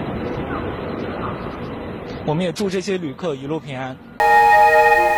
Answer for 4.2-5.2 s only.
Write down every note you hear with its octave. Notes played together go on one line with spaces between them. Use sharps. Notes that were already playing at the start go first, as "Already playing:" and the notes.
Already playing: A#4 D#5 G#5
A#4
F4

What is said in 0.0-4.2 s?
我们也祝这些旅客一路平安。